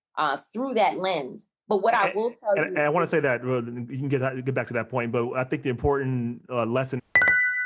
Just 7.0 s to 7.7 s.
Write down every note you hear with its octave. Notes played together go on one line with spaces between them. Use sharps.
B6
F#6
B6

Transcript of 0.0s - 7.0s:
uh, through that lens. But what I will tell and, you, and I want to say that you can get get back to that point. But I think the important uh, lesson